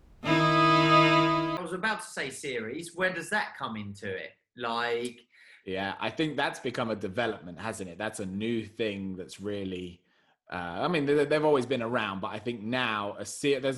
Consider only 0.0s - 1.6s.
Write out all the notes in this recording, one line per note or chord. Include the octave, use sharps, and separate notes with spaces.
D#3 D#4 E4